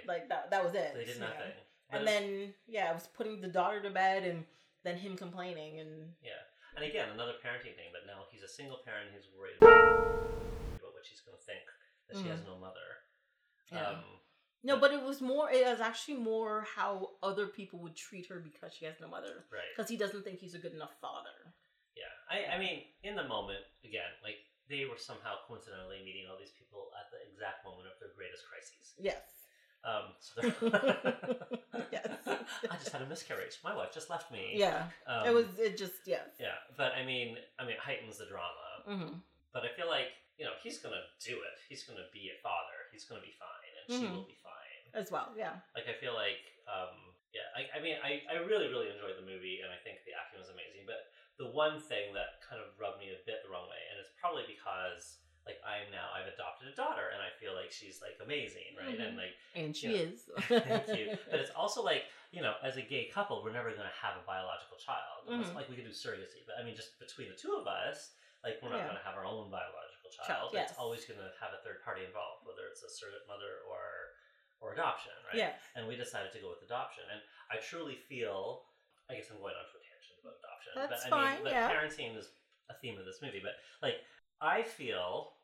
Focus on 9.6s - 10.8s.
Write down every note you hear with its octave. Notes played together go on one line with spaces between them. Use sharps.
A4 A#4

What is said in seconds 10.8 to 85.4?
about what she's going to think that she has no mother. Mm-hmm. Yeah. Um, no, but it was more. It was actually more how other people would treat her because she has no mother, right. because he doesn't think he's a good enough father. Yeah, I, I mean, in the moment, again, like they were somehow coincidentally meeting all these people at the exact moment of their greatest crises. Yes. Um, so Yes. I just had a miscarriage. My wife just left me. Yeah. um, it was. It just yes. Yeah, but I mean, I mean, it heightens the drama. hmm But I feel like you know he's gonna do it. He's gonna be a father. He's gonna be fine, and she Mhm. will be fine. As well. Yeah. Like I feel like, um, yeah, I, I mean, I, I really really enjoyed the movie, and I think the acting was amazing. But the one thing that kind of rubbed me a bit the wrong way, and it's probably because like I am now I've adopted a daughter, and I feel like she's like amazing, right? And Mhm. like And she Yeah. is. thank you, but it's also like you know, as a gay couple, we're never going to have a biological child. Mhm. Like we could do surrogacy, but I mean, just between the two of us, like we're not Yeah. going to have our own biological child. Child, yes. It's always going to have a third party involved, whether it's a surrogate mother or or adoption, right? Yes. And we decided to go with adoption, and I truly feel. I guess I'm going on to a tangent about adoption, That's but I fine, mean, but yeah. parenting is a theme of this movie. But like, I feel